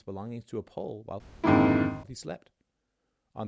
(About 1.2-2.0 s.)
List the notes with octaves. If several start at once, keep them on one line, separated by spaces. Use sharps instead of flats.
F2 G#2 D3 D#3 A#3 E4